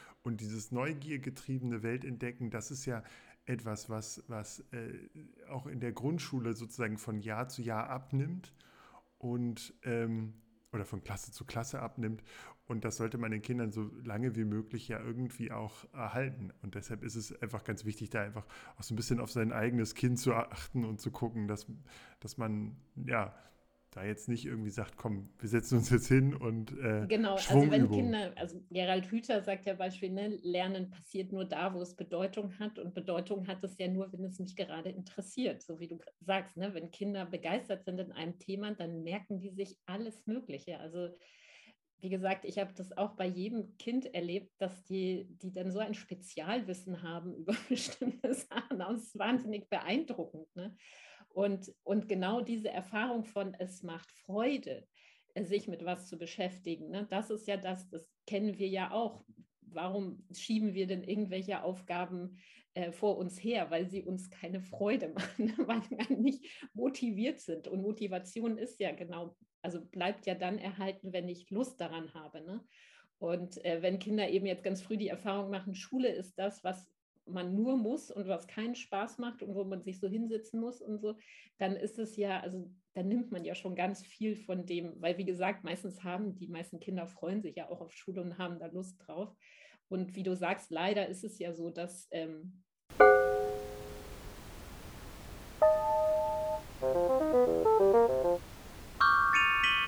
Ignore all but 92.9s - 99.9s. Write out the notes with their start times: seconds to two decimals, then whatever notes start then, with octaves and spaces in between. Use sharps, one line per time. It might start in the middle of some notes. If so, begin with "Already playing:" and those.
93.00 G#4 C5 F#5
95.62 D#5 A5
96.82 C3
96.95 F3
97.09 C4
97.20 D#4
97.33 B3
97.47 E2
97.65 A4
97.80 G3
97.94 A#3
98.08 C3
98.24 F3
99.01 C#6 D6 E6 F6 G6
99.33 A6 C#7 D#7 F7
99.63 B6 D#7 F#7 G7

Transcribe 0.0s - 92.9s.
Und dieses neugiergetriebene Weltentdecken, das ist ja etwas, was, was äh, auch in der Grundschule sozusagen von Jahr zu Jahr abnimmt und ähm, oder von Klasse zu Klasse abnimmt. Und das sollte man den Kindern so lange wie möglich ja irgendwie auch erhalten. Und deshalb ist es einfach ganz wichtig, da einfach auch so ein bisschen auf sein eigenes Kind zu achten und zu gucken, dass, dass man ja da jetzt nicht irgendwie sagt, komm, wir setzen uns jetzt hin und äh, genau, also wenn Kinder, also Gerald Hüther sagt ja beispielsweise, ne, Lernen passiert nur da, wo es Bedeutung hat und Bedeutung hat es ja nur, wenn es mich gerade interessiert, so wie du sagst, ne, wenn Kinder begeistert sind in einem Thema, dann merken die sich alles Mögliche. Also wie gesagt, ich habe das auch bei jedem Kind erlebt, dass die, die dann so ein Spezialwissen haben über bestimmte Sachen. Das ist wahnsinnig beeindruckend. Ne? Und, und genau diese Erfahrung von, es macht Freude, sich mit was zu beschäftigen, ne? das ist ja das, das kennen wir ja auch warum schieben wir denn irgendwelche Aufgaben äh, vor uns her? Weil sie uns keine Freude machen, weil wir nicht motiviert sind. Und Motivation ist ja genau, also bleibt ja dann erhalten, wenn ich Lust daran habe. Ne? Und äh, wenn Kinder eben jetzt ganz früh die Erfahrung machen, Schule ist das, was man nur muss und was keinen Spaß macht und wo man sich so hinsetzen muss und so, dann ist es ja, also dann nimmt man ja schon ganz viel von dem, weil wie gesagt, meistens haben die meisten Kinder freuen sich ja auch auf Schule und haben da Lust drauf. Und wie du sagst, leider ist es ja so, dass ähm,